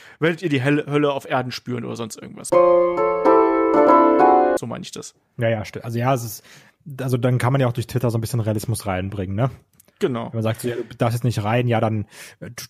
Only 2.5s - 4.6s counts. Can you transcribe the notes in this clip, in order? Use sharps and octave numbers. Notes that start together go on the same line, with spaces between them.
F3 C#5 C6 D#6
A4 C#5
E4 G4 A4 C5
D4 F4 A4 D5
C4 E4 C5
F4 F#4 G#4 G#5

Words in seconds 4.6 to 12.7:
So meine ich das. Ja, ja, stimmt. Also ja, es ist, also dann kann man ja auch durch Twitter so ein bisschen Realismus reinbringen, ne? Genau. Wenn man sagt, ja, du darfst jetzt nicht rein, ja, dann äh,